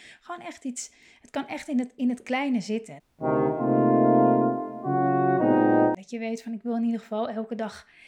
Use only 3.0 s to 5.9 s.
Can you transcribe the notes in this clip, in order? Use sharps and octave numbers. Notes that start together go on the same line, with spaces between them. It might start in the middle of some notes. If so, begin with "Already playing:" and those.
D2 C3 D#3
C3 A3 A#3 D#4 F4
C#3 F#3 F4 F#4
A#2 G#3 B3 C4 D#4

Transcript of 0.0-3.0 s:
Gewoon echt iets, het kan echt in het, in het kleine zitten.